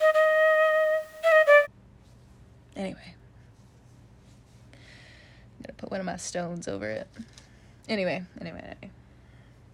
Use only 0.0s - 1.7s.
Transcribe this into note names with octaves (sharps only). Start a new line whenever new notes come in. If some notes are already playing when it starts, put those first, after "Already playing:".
D#5
D#5
E5
D#5
D5